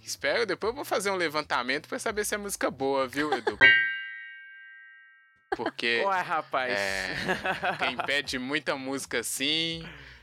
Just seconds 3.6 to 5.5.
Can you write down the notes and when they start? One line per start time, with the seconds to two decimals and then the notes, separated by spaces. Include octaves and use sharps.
3.61 G6 A#6 B6 C#7 F7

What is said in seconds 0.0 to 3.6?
Espero, depois eu vou fazer um levantamento para saber se é música boa, viu, Edu?